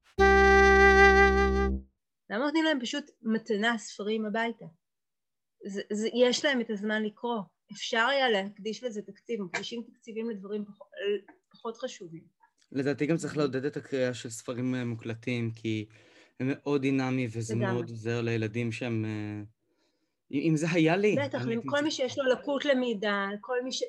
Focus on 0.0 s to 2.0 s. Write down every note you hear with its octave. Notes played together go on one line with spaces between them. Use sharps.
C2 G4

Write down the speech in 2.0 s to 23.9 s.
למה נותנים להם פשוט מתנה ספרים הביתה? זה, זה, יש להם את הזמן לקרוא, אפשר היה להקדיש לזה תקציב, מקדישים תקציבים לדברים פחות, פחות חשובים. לדעתי גם צריך לעודד את הקריאה של ספרים אה, מוקלטים, כי הם מאוד דינמי וזה וגם. מאוד עוזר לילדים שהם... אה, אם זה היה לי... בטח, עם כל מי שיש לו לקות למידה, כל מי ש...